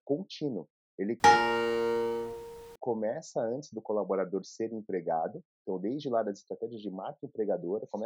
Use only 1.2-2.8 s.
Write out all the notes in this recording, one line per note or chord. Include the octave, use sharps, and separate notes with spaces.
A#2 A#4 G#5